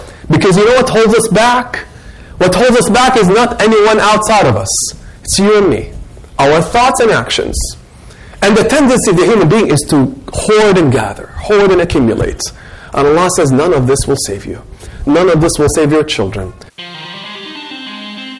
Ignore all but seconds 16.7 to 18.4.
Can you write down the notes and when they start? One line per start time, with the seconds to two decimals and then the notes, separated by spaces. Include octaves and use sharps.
16.79 F3
16.94 D#3
17.04 F3
17.15 G3
17.25 G#3
17.35 G4
17.45 D#4
17.56 D4
17.71 C4
17.86 G#3
18.17 C4